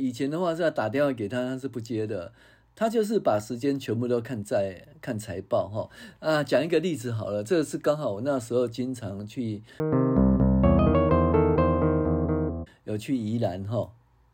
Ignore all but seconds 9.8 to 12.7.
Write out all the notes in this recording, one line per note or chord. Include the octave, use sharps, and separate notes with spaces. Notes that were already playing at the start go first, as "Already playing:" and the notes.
Already playing: D#3
C3
C2
C2
E2 C#5
D#5
D#3
C#5
E2 C5
D#3 A4
E2 C5
D#3
E2
D#3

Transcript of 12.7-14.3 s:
有去宜兰哈